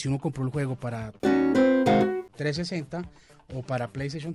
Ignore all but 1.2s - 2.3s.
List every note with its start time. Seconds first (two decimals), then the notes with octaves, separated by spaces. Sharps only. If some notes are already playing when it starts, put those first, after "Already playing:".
1.23 D#2 C#4 F#4 D5
1.55 C4 F4 B4
1.86 C3 D#3 G#3 D#4 F#4 F5
2.01 F#4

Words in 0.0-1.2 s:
si uno compró el juego para